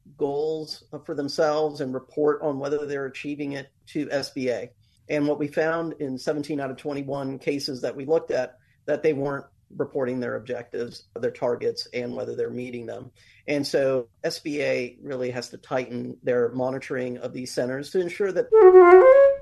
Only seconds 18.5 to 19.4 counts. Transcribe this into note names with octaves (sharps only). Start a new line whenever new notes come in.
A4
F#4
F#4
F4
F#4
C5
C#5